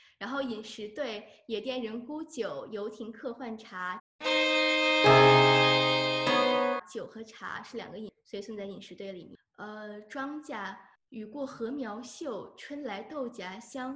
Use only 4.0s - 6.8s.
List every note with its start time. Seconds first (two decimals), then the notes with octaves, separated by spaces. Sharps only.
4.22 D#4 C5
5.04 C3 G#4
6.27 B3 C#5